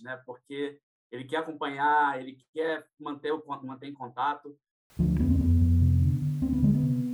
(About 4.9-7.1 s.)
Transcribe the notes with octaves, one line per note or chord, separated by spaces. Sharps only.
D2 F3
F2 B3
C4
F2 B3
F2
C3
D3
D3
D2 C4
B3
D3 G#3
B3
C3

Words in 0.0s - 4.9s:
né? Porque ele quer acompanhar, ele quer manter, manter em contato.